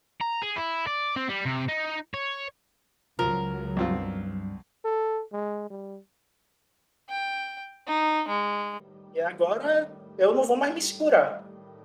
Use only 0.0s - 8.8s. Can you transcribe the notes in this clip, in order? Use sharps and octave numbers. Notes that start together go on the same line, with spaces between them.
A#5
G#4
E4
D5
C4
G3
C3
D#4
C#5
C#2 F3 F#3 A#4
B1 G2 C4 F4
A4
G#3
G3
G5
D#4
G#3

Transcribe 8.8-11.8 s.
E agora eu não vou mais me segurar.